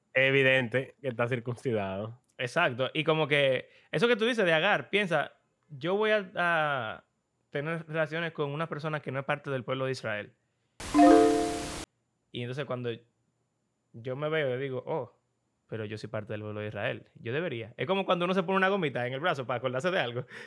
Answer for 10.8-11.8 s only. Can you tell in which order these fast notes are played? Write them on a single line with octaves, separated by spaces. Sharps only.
D4 F5 C5 E4 A4